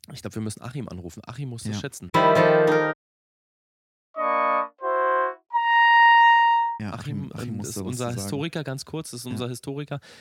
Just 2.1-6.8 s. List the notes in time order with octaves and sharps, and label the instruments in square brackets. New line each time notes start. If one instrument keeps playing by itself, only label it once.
[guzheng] D#3 F3 G3 E4 B5
D#3 F3 G4 A4
D#4 A#4
[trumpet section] A#3 D4 D#5 B5 C#6
E4 F#4 C5
A#5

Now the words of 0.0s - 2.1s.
Ich glaube, wir müssen Achim anrufen. Achim muss das Ja, schätzen.